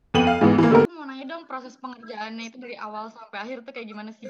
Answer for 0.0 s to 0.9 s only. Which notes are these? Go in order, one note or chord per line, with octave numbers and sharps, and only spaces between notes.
F2 B3 D#7 F#7
F5
G#2 E3 B3
E3 A#3
D3 A3 B3 G4 A#4